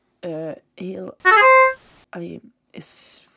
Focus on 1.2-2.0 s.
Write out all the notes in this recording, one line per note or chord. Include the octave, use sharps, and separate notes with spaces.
F#4
A4
G#4
C5